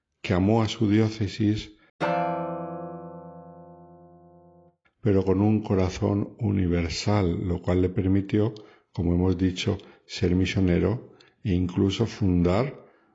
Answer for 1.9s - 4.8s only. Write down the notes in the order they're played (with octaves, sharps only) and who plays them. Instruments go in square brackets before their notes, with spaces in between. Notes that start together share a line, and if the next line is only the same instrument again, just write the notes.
[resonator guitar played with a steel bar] F2 E3 F3 C5 D5 A5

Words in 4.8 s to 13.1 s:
pero con un corazón universal, lo cual le permitió, como hemos dicho, ser misionero e incluso fundar